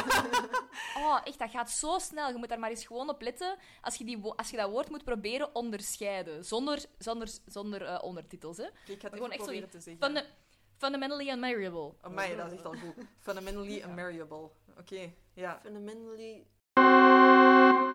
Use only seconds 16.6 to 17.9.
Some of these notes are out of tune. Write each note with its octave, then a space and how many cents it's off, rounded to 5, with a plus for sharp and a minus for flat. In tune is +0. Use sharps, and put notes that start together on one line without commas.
C4 +0 F#4 +20 C5 +20